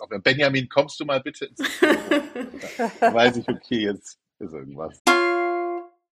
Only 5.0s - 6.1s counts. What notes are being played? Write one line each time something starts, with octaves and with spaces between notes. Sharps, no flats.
F4 C#5 F5